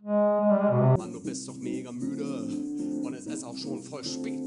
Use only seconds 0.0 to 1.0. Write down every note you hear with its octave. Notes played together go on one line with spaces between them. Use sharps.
G#3
G#3
G3
G#3
B2
C3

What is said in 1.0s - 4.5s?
Mann, du bist doch mega müde und es ist auch schon voll spät.